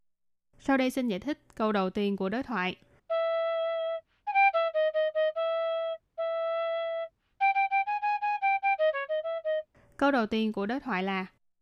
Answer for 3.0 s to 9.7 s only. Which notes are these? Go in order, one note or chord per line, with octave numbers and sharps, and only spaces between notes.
E5
G#5
G5
E5
D#5
D#5
D#5
E5
E5
G5
G5
G5
G#5
G#5
G#5
G5
G5
D#5
C#5
D#5
E5
D#5